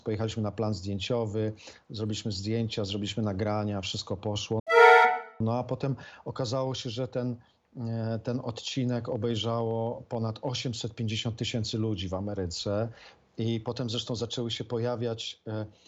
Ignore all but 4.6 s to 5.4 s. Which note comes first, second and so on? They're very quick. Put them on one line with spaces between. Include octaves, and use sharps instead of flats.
E5 A#4 A4 F#5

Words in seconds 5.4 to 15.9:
No a potem okazało się, że ten, e, ten odcinek obejrzało ponad 850 tysięcy ludzi w Ameryce. I potem zresztą zaczęły się pojawiać, e,